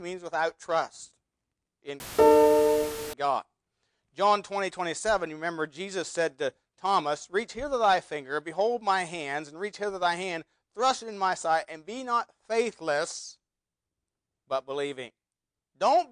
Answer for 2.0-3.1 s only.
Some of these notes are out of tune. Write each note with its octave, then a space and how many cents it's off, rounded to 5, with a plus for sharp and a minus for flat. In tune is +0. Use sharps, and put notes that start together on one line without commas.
D4 +45 A4 +35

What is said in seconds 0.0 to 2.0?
means without trust in